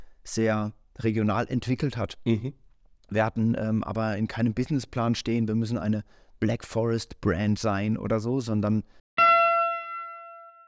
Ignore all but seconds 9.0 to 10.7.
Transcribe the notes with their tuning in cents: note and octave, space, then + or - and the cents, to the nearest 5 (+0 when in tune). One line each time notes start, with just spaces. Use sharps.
E5 +45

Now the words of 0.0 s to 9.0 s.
sehr regional entwickelt hat. Mhm. Wir hatten ähm, aber in keinem Businessplan stehen, wir müssen eine Black Forest Brand sein oder so, sondern